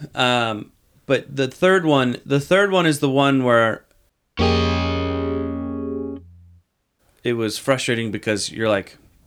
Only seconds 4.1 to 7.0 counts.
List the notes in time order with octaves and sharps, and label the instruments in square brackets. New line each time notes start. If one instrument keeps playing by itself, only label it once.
[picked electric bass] F2 [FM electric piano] A#3 G4 G#4 [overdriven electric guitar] C#4 D#5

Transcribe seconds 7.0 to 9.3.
it was frustrating because you're like,